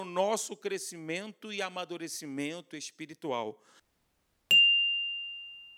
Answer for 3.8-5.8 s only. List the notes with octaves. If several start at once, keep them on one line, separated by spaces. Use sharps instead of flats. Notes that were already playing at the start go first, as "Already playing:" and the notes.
F7